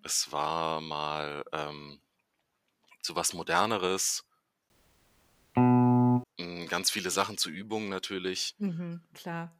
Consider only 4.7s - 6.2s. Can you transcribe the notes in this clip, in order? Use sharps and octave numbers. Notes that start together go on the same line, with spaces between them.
B2